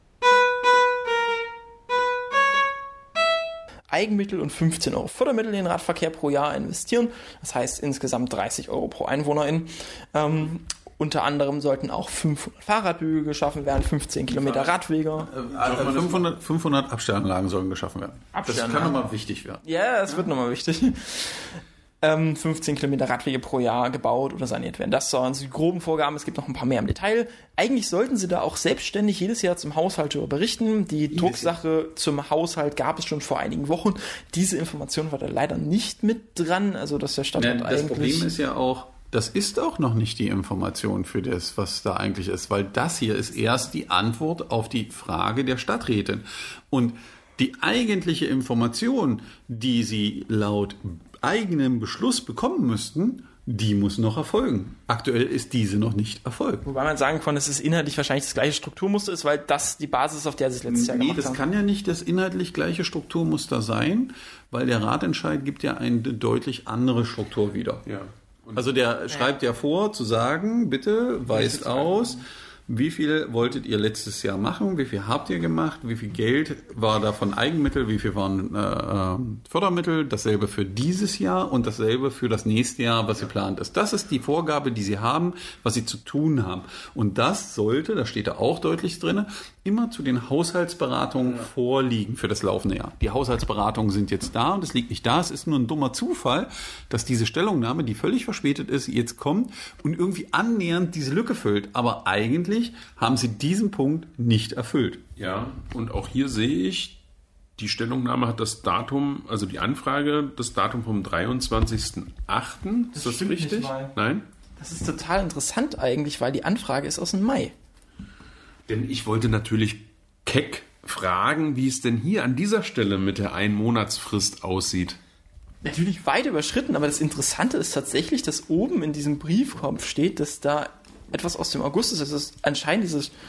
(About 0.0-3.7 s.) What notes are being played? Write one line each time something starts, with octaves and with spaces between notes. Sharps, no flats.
B4
B4
A#4
B4
C#5
E5